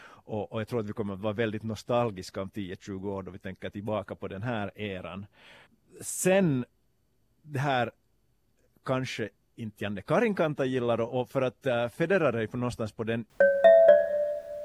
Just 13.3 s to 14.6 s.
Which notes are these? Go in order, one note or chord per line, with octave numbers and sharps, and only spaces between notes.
C#5
E5
D5